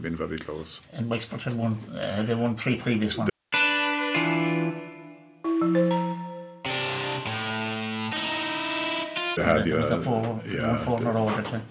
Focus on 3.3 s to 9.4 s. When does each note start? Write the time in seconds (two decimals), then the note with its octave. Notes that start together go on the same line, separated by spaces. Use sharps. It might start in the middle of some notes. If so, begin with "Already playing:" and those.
3.54 D4 B4
4.15 E3 F4
5.44 E4
5.61 F3
5.75 C5
5.91 A#5
6.66 C3 D4
7.27 A2
8.13 D#4 E4
9.17 F4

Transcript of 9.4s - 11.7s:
They had, was the yeah, four, yeah, four in a they- row at the.